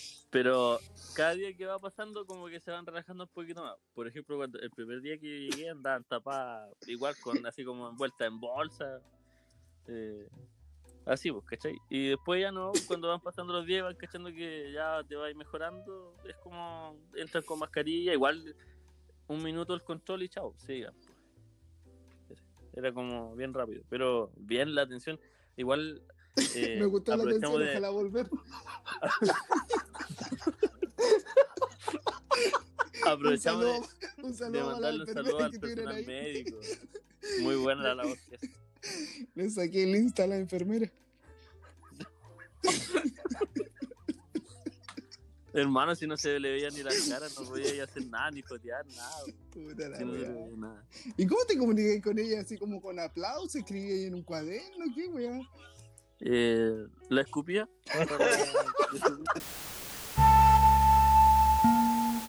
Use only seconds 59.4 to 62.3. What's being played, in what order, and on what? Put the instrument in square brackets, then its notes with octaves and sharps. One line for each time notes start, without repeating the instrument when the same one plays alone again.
[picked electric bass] C#2 [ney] A5
[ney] A5
[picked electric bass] A#3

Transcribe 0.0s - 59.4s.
Pero cada día que va pasando, como que se van relajando un poquito más. Por ejemplo, cuando el primer día que llegué andaban tapadas, igual con así como envuelta en bolsa. eh, así, pues, ¿cachai? Y después ya no, cuando van pasando los días, van cachando que ya te va mejorando. Es como entran con mascarilla, igual un minuto el control y chao, sigan. pues. Era como bien rápido, pero bien la atención. Igual. Eh, Me gustó la canción, de- ojalá volver. Aprovechamos saludo, un de, de saludo a la mandarle un saludo enfermera al que tuvieron personal ahí. médico. Muy buena la labor que hace. Le saqué el Insta a la enfermera. Hermano, si no se le veía ni la cara, no podía hacer nada, ni jotear, nada. Puta la Si no se le wea. veía nada. ¿Y cómo te comuniqué con ella? ¿Así como con aplausos? ¿Escribí ahí en un cuaderno? ¿Qué weá? Eh, la escupía.